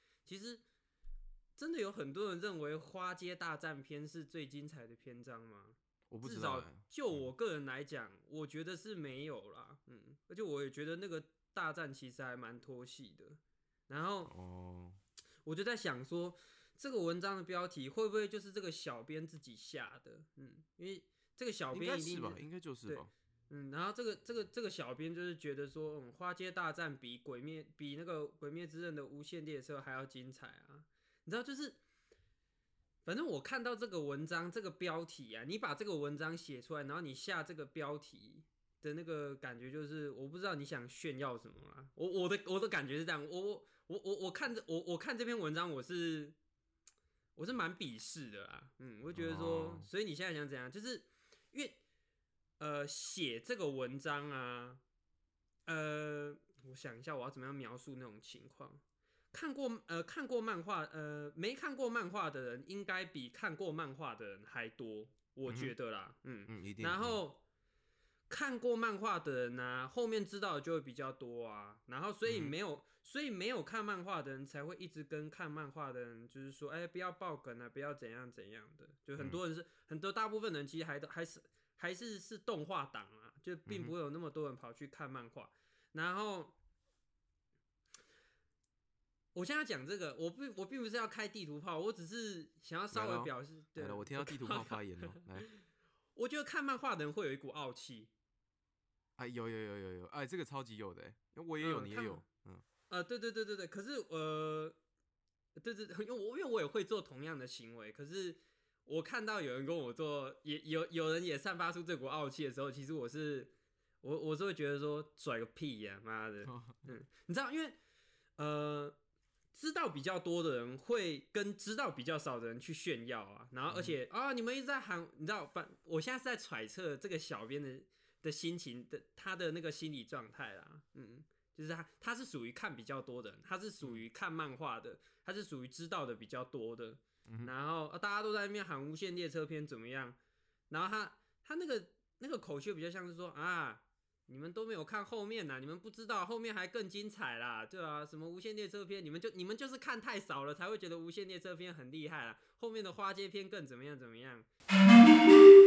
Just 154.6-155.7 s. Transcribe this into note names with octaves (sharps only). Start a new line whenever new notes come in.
G3
A#3
D#4
G4